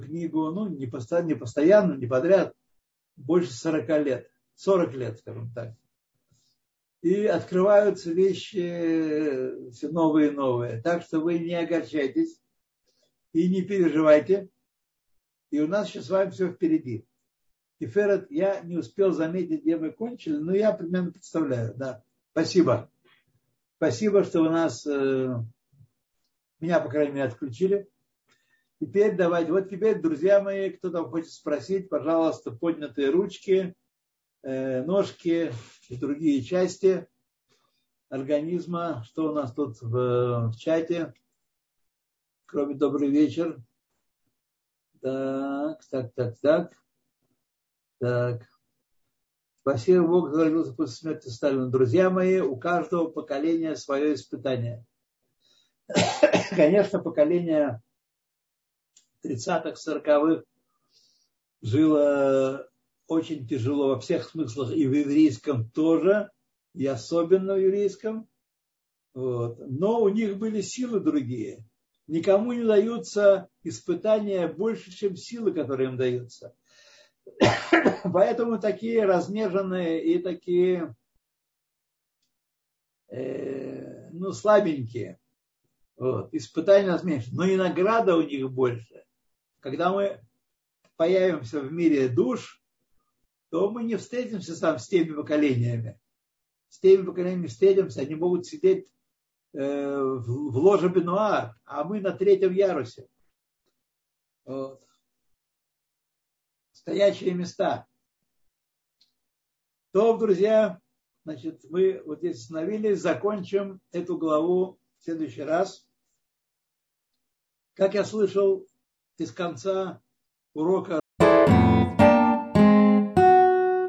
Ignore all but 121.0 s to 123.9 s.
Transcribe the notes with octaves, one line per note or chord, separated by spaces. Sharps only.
E4 G#4 A4 B4 C5 D5
F2 A2 B3
A#3 D4 G5 A5
G#3 C4
F#4